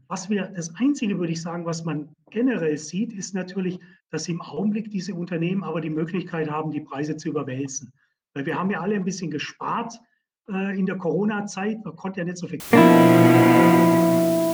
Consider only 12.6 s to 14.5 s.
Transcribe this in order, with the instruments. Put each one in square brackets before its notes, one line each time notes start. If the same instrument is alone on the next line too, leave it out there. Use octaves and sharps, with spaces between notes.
[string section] B2 F3 [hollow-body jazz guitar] A#3 D4 E4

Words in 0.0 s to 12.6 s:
Was wir, das Einzige, würde ich sagen, was man generell sieht, ist natürlich, dass im Augenblick diese Unternehmen aber die Möglichkeit haben, die Preise zu überwälzen. Weil wir haben ja alle ein bisschen gespart äh, in der Corona-Zeit. Man konnte ja nicht so viel